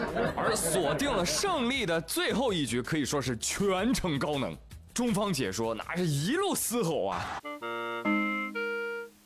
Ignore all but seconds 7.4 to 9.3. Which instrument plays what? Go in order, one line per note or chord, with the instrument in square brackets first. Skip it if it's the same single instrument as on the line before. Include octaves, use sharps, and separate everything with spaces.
[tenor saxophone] D4
A#2
[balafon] G#3 D#4 [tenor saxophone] C4
[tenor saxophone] A#4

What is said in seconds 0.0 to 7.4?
而锁定了胜利的最后一局，可以说是全程高能。中方解说那是一路嘶吼啊！